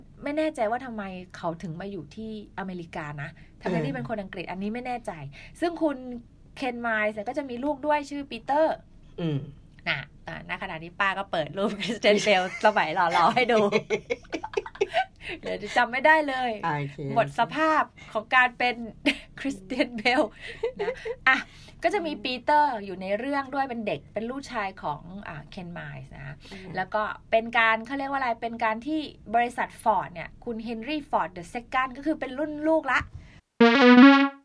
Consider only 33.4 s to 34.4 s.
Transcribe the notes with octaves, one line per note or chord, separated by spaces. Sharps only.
A#3
C#4
B3
B3
C#4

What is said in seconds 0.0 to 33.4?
ไม่แน่ใจว่าทำไมเขาถึงมาอยู่ที่อเมริกานะทำไมที่เป็นคนอังกฤษอันนี้ไม่แน่ใจซึ่งคุณเคนไมลส์ก็จะมีลูกด้วยชื่อปีเตอร์นะณขณะนี้ป้าก็เปิดรูปคริสเตียนเบลสมัยหล่อๆให้ดูเดี๋ยวจะจำไม่ได้เลยหมดสภาพของการเป็นคริสเตียนเบลนะอะก็จะมีปีเตอร์อยู่ในเรื่องด้วยเป็นเด็กเป็นลูกชายของอ่าเคนไมลส์นะแล้วก็เป็นการเขาเรียกว่าอะไรเป็นการที่ บริษัทฟอร์ดเนี่ย คุณเฮนรี่ฟอร์ด the Second ก็คือเป็นรุ่นลูกละ